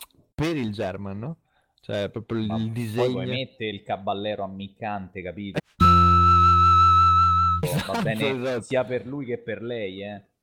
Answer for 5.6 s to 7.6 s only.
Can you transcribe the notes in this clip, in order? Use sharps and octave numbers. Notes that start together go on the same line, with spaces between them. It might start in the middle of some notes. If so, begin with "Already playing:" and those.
F2 F3 E6